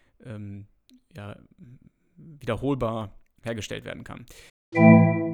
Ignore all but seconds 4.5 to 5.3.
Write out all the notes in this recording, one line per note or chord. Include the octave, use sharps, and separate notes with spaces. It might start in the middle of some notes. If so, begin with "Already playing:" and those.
A2 E3 A3 E4 E5 G5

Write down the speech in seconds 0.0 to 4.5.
ähm, ja, wiederholbar hergestellt werden kann.